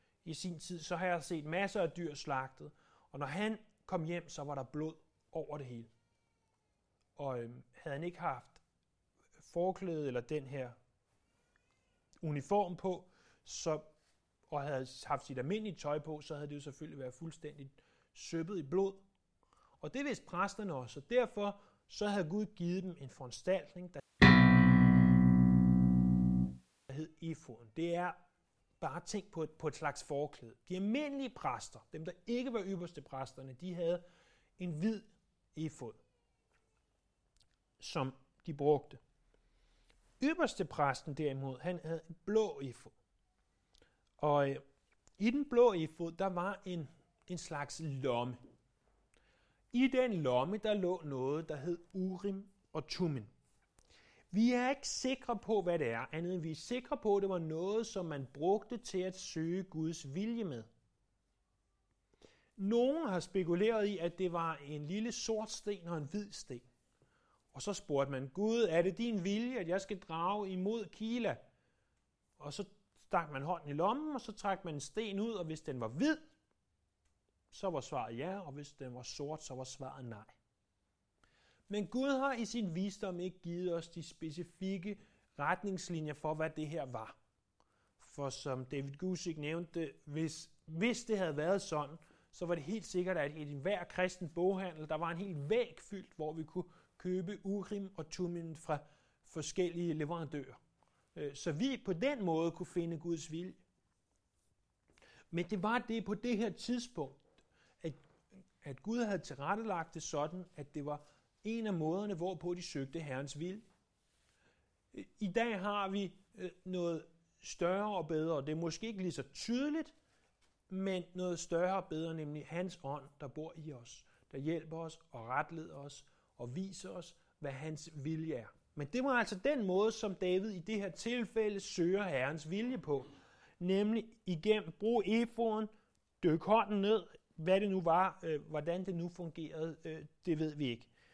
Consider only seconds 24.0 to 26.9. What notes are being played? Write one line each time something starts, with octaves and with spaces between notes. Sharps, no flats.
B1 C3